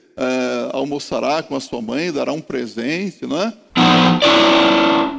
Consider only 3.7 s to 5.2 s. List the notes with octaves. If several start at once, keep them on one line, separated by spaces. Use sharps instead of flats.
F3 B3 C4 D#4
C#4 E4 C#5 D5